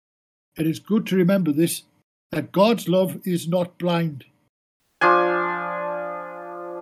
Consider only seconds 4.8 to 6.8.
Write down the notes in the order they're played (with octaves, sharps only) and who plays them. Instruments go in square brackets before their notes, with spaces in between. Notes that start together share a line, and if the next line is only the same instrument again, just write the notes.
[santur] F3 D4 G#5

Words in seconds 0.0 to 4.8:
it is good to remember this that God's love is not blind.